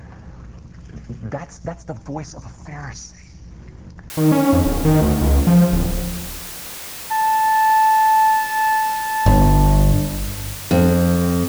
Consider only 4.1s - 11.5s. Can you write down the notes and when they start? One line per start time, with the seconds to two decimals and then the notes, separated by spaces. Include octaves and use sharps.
4.17 D#3
4.32 C#4
4.53 F2
4.65 D1
4.85 D#3
5.01 D2
5.21 C#2
5.47 F3
5.73 D1
7.11 A5
9.26 G1
10.71 F2